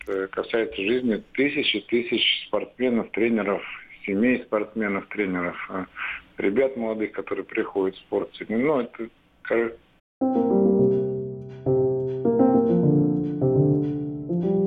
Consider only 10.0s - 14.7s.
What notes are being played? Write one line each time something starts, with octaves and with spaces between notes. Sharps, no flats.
C4
A#3
G3
A#3
C3
C3
A#3
C4
A#3
F3
D3
C3
D3
F3
G3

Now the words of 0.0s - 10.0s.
Это касается жизни тысяч и тысяч спортсменов, тренеров, семей спортсменов, тренеров, а, ребят молодых, которые приходят в спорт. Ну, это,